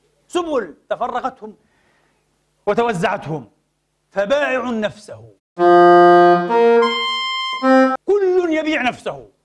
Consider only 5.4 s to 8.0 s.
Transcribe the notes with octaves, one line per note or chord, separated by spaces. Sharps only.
F3
A#3
C6
C4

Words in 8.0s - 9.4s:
كل يبيع نفسه.